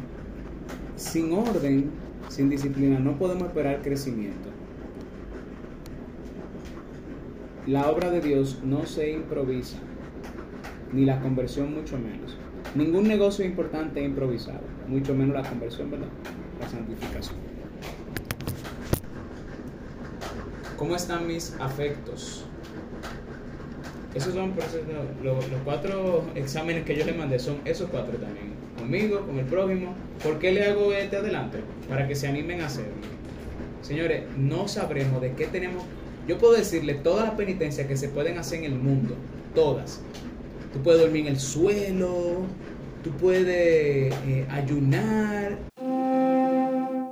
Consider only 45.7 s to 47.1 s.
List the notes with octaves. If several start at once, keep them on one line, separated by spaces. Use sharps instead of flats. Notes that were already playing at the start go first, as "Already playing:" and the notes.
C4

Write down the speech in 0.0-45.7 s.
sin orden, sin disciplina, no podemos esperar crecimiento. La obra de Dios no se improvisa, ni la conversión mucho menos. Ningún negocio importante es improvisado, mucho menos la conversión, ¿verdad? La santificación. ¿Cómo están mis afectos? Esos son los, los, cuatro exámenes que yo le mandé, son esos cuatro también. Conmigo, con el prójimo. ¿Por qué le hago este adelante? Para que se animen a hacerlo. Señores, no sabremos de qué tenemos yo puedo decirle todas las penitencias que se pueden hacer en el mundo, todas. Tú puedes dormir en el suelo, tú puedes eh, ayunar